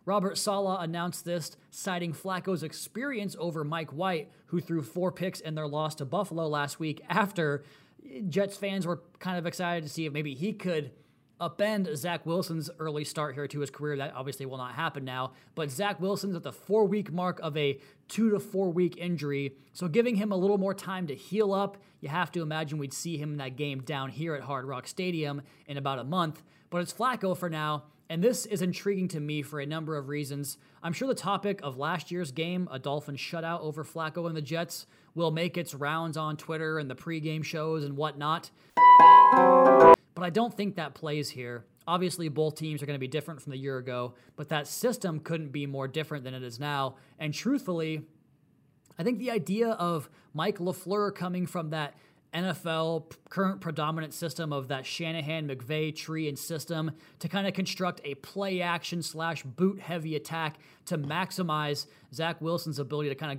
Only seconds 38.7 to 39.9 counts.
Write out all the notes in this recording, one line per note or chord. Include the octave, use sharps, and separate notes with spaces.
B5
G#5 B5 C6
F#3 C4
C#4 G4 E5
A2 E3 E4 B4